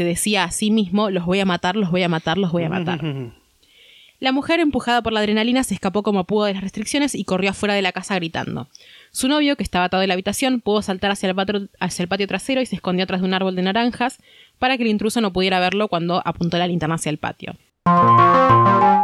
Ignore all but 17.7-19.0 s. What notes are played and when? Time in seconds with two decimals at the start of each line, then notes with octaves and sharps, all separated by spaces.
17.86 F3 C6
17.97 C6
18.02 A#2
18.08 C6
18.18 F3 C#6
18.34 C4
18.49 A#2 C6
18.65 G3 C6
18.81 G3 G#5